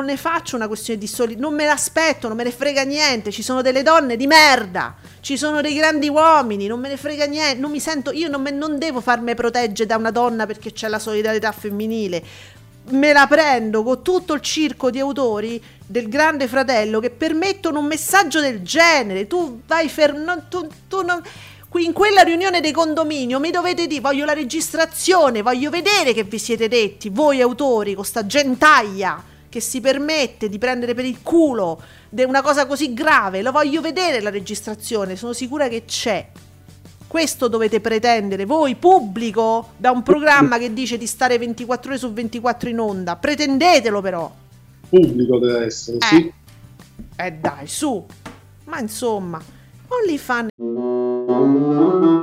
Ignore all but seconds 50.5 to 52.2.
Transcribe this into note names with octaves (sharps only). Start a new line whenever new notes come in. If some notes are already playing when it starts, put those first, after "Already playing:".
A#2
B2
B2
C#3
D3
D3
E3
F#3
E3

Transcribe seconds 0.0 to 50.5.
ne faccio una questione di solidarietà, non me l'aspetto, non me ne frega niente. Ci sono delle donne di merda, ci sono dei grandi uomini, non me ne frega niente, non mi sento, io non, me- non devo farmi proteggere da una donna perché c'è la solidarietà femminile. Me la prendo con tutto il circo di autori del Grande Fratello che permettono un messaggio del genere. Tu vai fermo, tu, tu non... Qui in quella riunione dei condominio mi dovete dire, voglio la registrazione, voglio vedere che vi siete detti, voi autori, con sta gentaglia che si permette di prendere per il culo una cosa così grave, lo voglio vedere la registrazione, sono sicura che c'è. Questo dovete pretendere voi, pubblico, da un programma che dice di stare 24 ore su 24 in onda. Pretendetelo però. Pubblico deve essere, sì. Eh dai, su. Ma insomma, OnlyFan